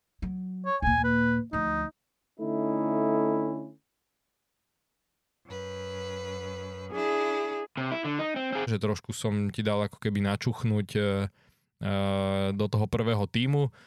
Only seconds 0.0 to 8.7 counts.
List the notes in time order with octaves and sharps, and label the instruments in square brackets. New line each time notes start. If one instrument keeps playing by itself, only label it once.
[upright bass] F#3
[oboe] C#5
[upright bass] D#2 A#2 [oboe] G#5
[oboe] B4
[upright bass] D2 F3 [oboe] D#4
[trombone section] D3 A3 C#4 D#4 E4
[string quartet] F#2 B4
[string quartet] D4 E4 [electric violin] G#4
[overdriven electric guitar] C3
E4
D3
D#4
C4
C4 G#4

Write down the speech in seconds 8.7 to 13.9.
že trošku som ti dal ako keby načuchnúť uh, do toho prvého týmu